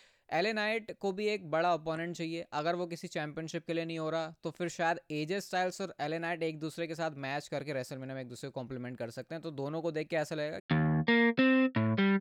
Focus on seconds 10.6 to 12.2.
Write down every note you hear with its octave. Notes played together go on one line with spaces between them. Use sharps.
D#2
A#3
C4
A2
G3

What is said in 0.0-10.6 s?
एलेनाइट को भी एक बड़ा ओपोनेंट चाहिए। अगर वो किसी चैंपियनशिप के लिए नहीं हो रहा तो फिर शायद एजे स्टाइल्स और एलेनाइट एक दूसरे के साथ मैच करके रेसल में एक दूसरे को कॉम्प्लीमेंट कर सकते हैं। तो दोनों को देख के ऐसा लगेगा